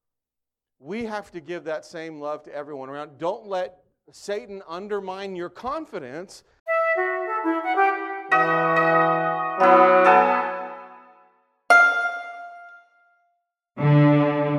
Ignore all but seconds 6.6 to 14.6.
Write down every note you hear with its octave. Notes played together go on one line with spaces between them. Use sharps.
E5
F#4
A4
E4
F#5
G4
E3 F#4 D#5
D#5
F#3 B3 E4
B3 A4 G#5
F5
D3